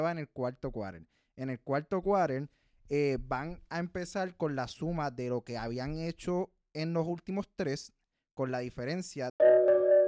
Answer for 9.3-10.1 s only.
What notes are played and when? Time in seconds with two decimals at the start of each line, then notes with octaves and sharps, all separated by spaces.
9.40 F#4 B4 D5 D#5
9.68 D5